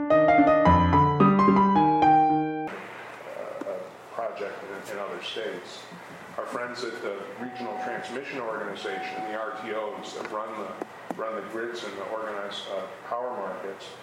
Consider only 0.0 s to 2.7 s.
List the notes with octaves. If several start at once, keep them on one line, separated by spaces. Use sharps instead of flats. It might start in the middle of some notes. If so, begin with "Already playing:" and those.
Already playing: D4
D#3 D#5
F5
D4
D#5
F2 B5
D3 B5
G3 D#6
C6
G3
B5
D#3 G#5
D#3 G5
D#3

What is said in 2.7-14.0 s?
of uh, project in, in, other states. Our friends at the Regional Transmission Organization, the RTOs that run the run the grids and the organized uh, power markets,